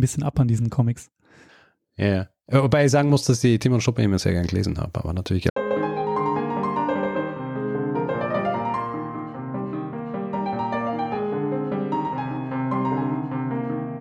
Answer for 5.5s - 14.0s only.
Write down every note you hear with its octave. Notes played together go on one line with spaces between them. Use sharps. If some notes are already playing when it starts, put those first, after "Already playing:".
G#3 C5
C5
D#3
G#5
G#3 G5
A#5
D3 C6
A#5
A#3 G#5
A#5
G3
C6
D4 A#5
C5
G3
C5
D#3 C5
C3
G#3
D3
F3 A#4
C5
A#2
D5
D#5
G3 D5
F5
A#2 A#5
A#5
A#3 C6
D#3
D#3
C3
G3
D#3
A#3
G3
G3 A#5
G5
A#2
A#5
A#3 D5
F5
D#3
G5
G#3 G#5
D3
C4
G3
D#3 A#5
A#5
C3
G#5
D#3
C3
G3 C6
A#5
D3
G#5
D#3
C3
A#3
D#3